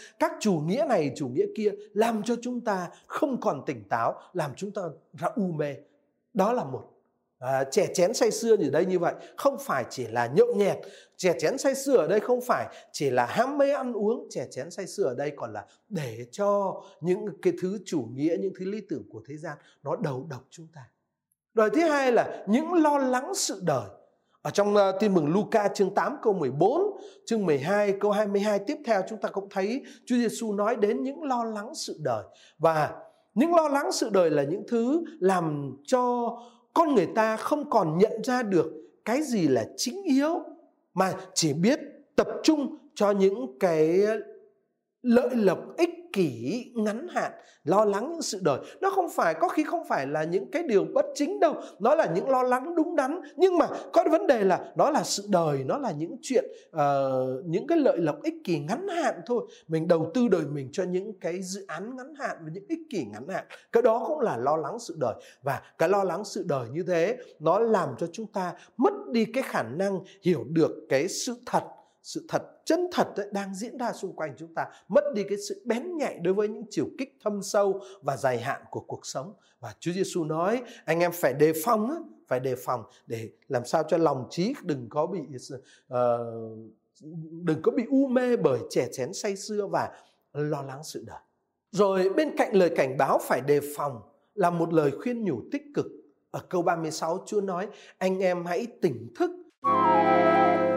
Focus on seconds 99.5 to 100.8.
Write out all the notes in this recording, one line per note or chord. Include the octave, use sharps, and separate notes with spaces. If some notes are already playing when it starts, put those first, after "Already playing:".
G#2 F3 C4 E4 C#6
C6
A#5
G#5
G5
F5
E5
G5
F5
C5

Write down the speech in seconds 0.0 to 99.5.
các chủ nghĩa này chủ nghĩa kia làm cho chúng ta không còn tỉnh táo làm chúng ta ra u mê. Đó là một À, chè chén say xưa ở đây như vậy. Không phải chỉ là nhậu nhẹt. Chè chén say xưa ở đây không phải chỉ là ham mê ăn uống. Chè chén say xưa ở đây còn là để cho những cái thứ chủ nghĩa những thứ lý tưởng của thế gian nó đầu độc chúng ta. Đời thứ hai là những lo lắng sự đời. Ở trong uh, tin mừng Luca chương 8 câu 14, chương 12 câu 22 tiếp theo chúng ta cũng thấy Chúa Giêsu nói đến những lo lắng sự đời. Và những lo lắng sự đời là những thứ làm cho con người ta không còn nhận ra được cái gì là chính yếu, mà chỉ biết tập trung cho những cái lợi lộc ích kỷ ngắn hạn lo lắng những sự đời. Nó không phải có khi không phải là những cái điều bất chính đâu. Nó là những lo lắng đúng đắn. Nhưng mà có vấn đề là nó là sự đời nó là những chuyện uh, những cái lợi lộc ích kỷ ngắn hạn thôi. Mình đầu tư đời mình cho những cái dự án ngắn hạn và những ích kỷ ngắn hạn. Cái đó cũng là lo lắng sự đời. Và cái lo lắng sự đời như thế nó làm cho chúng ta mất đi cái khả năng hiểu được cái sự thật sự thật chân thật ấy, đang diễn ra xung quanh chúng ta mất đi cái sự bén nhạy đối với những chiều kích thâm sâu và dài hạn của cuộc sống và Chúa Giêsu nói anh em phải đề phòng phải đề phòng để làm sao cho lòng trí đừng có bị uh, đừng có bị u mê bởi trẻ chén say xưa và lo lắng sự đời. Rồi bên cạnh lời cảnh báo phải đề phòng là một lời khuyên nhủ tích cực. Ở câu 36 Chúa nói anh em hãy tỉnh thức